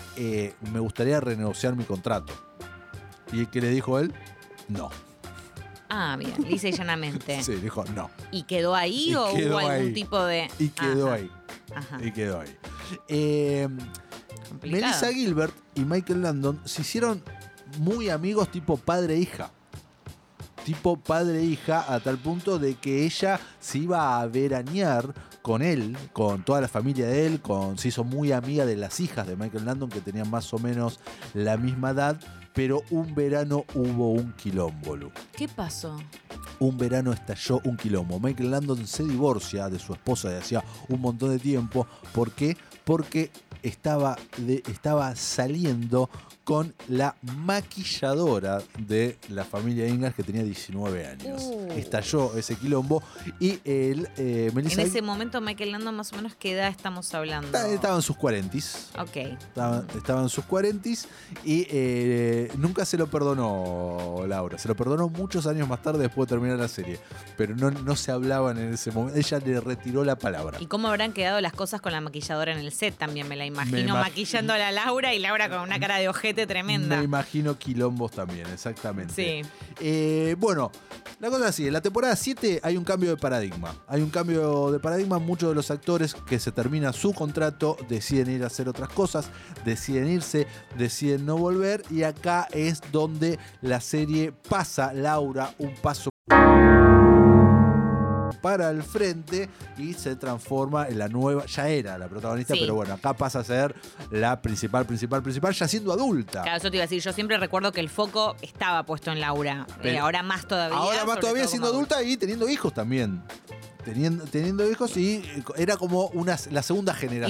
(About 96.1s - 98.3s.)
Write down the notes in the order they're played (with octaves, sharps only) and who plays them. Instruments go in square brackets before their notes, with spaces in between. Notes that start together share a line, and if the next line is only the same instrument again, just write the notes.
[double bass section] C#2 G2 A3 [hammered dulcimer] D#3 C#4 D#4 [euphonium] F4